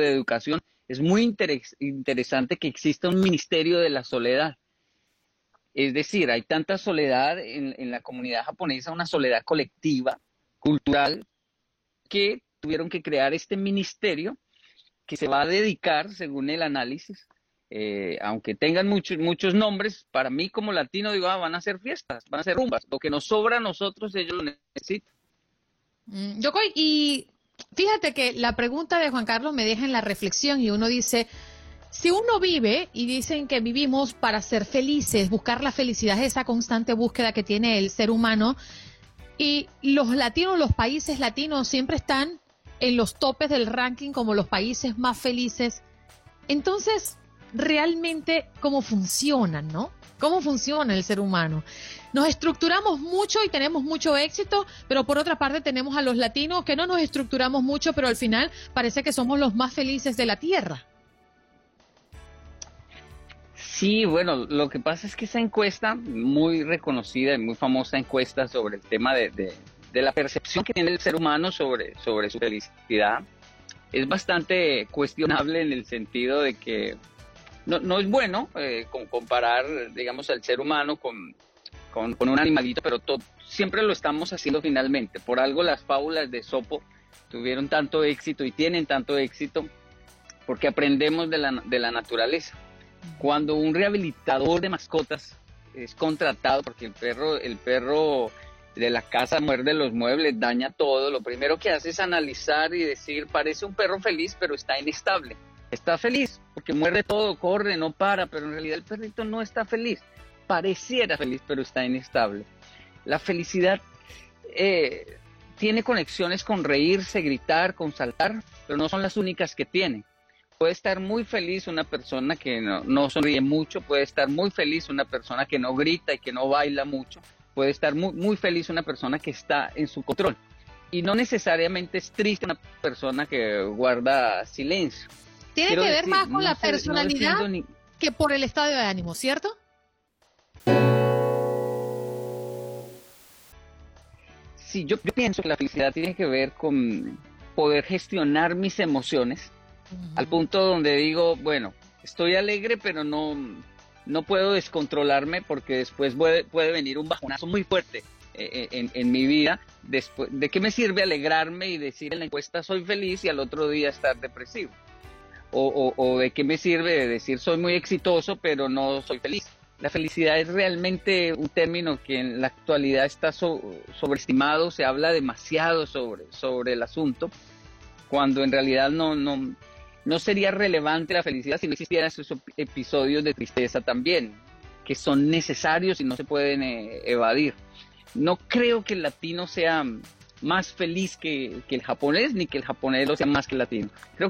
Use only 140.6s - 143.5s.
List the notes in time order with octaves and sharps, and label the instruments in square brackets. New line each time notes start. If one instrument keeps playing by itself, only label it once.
[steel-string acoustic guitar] B2 A3 C#4 F#4